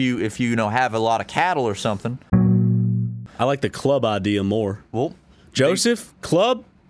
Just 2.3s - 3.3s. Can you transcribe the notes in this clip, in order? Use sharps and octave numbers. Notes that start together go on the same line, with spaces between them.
A#2 F#3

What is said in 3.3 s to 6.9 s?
I like the club idea more. Well, Joseph, club?